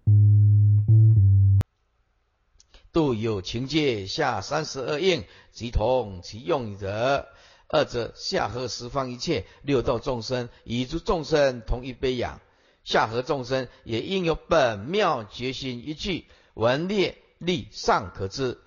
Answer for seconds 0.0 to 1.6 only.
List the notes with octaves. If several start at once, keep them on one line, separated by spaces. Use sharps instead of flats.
G#2
A2
G2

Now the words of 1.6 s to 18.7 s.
度有情界下三十二应，即同其用者。二者下合十方一切六道众生，以诸众生同一悲仰。下合众生也应有本妙决心一句，文列立上可知。